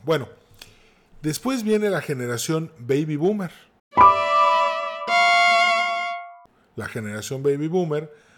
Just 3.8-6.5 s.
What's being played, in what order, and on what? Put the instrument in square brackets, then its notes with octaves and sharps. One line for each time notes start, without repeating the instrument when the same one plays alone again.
[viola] D5 E5 [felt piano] B5 D6
[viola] F5 C#6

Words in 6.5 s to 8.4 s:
La generación baby boomer